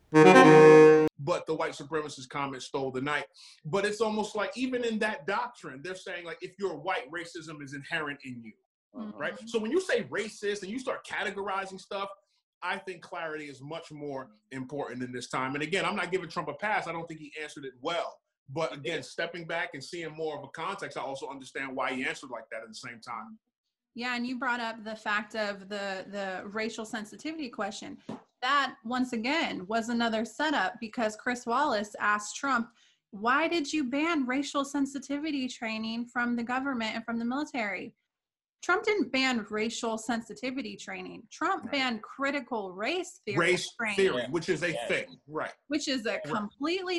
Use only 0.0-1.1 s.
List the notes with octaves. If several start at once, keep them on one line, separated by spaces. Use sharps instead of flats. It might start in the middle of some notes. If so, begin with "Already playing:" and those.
D#3
F#3
C4
D#3